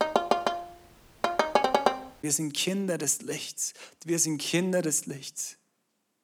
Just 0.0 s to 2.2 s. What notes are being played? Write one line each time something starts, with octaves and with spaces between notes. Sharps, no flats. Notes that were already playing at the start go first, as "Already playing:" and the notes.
D#4
F4
F4
F4
F4
D#4
C#4
C4
C#4
C4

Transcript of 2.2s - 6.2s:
Wir sind Kinder des Lichts. Wir sind Kinder des Lichts.